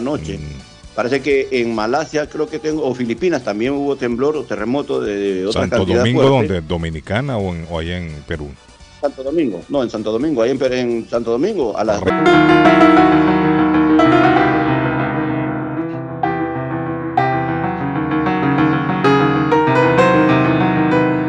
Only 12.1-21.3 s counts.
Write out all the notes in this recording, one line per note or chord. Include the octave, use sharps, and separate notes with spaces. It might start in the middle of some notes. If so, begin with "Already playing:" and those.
Already playing: F#3 E4
D#3
F4
D#2
D#2 F4
F#3 E4
D#3 E4
D#2 F#4
D#2
F#3
D#3
D#2
D#2
D#3
E4
C3
F4
C#2 F#4
C#2 G4
D#3
C3
C#2
C#2
D#3
C3
C#2
C#2
E3
C3
E2
E2 G4
E3
C3
E2
E2
E3
C3 G4
E2
E2
F#3
C#3
D#2
D#2
F#3
C#3
D#2
D#2
F#3
C#3 G#4
D#2
D#2
D#3 A#4
C3
B4
E2
F#3 C5
D#3
C3
E2
F#3
D#3
C3 B4